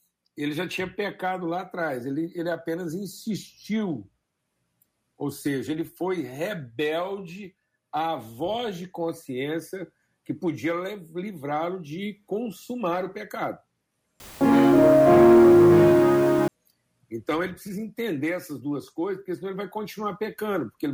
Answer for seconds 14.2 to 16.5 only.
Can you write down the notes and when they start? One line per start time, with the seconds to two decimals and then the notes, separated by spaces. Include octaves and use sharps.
14.40 C#3 A#3 C#4 F4
14.73 D#4
15.05 G#2 D#3 A#3 C#4 F4
15.69 C#3 G#3 D#4